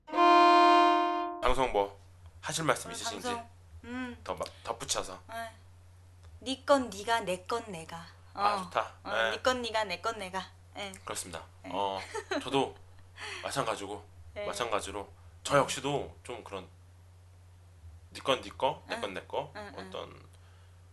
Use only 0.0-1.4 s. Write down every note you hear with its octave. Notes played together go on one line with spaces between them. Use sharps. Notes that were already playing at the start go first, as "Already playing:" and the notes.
D#4 F4